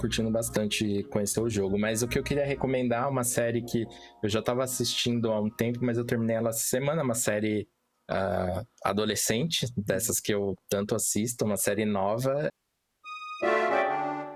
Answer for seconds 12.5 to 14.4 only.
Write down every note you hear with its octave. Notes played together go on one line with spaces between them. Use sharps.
D#6
A3 F4 F#4 D5 E5
C#4 F#4 G#4 D5 E5 G5
D3 D4